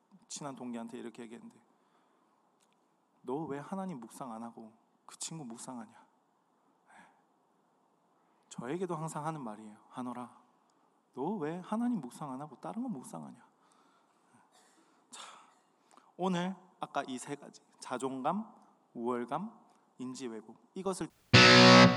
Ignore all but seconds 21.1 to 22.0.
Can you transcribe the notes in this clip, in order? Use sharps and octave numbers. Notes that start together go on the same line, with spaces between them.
B2 F#3